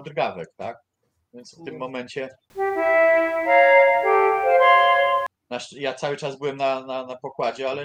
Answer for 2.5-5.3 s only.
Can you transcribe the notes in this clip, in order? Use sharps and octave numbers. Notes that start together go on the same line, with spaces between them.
G4
E4 E5
C#5 F5 A#5
G4 A4 G5
C5 F5
C#5 F5 C6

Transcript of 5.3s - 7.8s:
nasz, ja cały czas byłem na, na, na pokładzie, ale